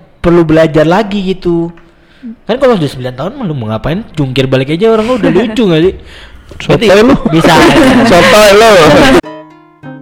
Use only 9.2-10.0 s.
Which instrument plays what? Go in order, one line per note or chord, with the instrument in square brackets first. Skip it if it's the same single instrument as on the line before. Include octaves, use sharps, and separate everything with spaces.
[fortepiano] D#3 B5 [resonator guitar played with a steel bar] A4 D#5
[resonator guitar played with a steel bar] F4
[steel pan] D3 C4 [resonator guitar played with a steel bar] D#4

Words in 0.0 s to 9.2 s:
perlu belajar lagi gitu. Kan kalau udah 9 tahun lu mau ngapain? Jungkir balik aja orang lu udah lucu gak sih? Sotoy lu. Bisa. sotoy lo